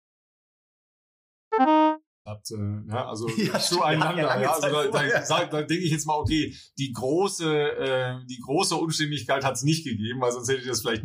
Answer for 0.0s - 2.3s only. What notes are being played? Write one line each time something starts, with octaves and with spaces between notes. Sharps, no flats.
A4
C4
D#4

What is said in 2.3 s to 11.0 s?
habt. Äh, ja, also ja, zueinander. Ja, ja, also da, da, da denke ich jetzt mal, okay, die große, äh, die große Unstimmigkeit hat es nicht gegeben, weil sonst hätte ich das vielleicht